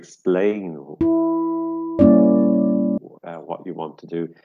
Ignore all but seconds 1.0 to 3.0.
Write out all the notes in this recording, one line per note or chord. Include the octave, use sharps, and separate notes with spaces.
E4
G3 A#3 C#4 E4 D5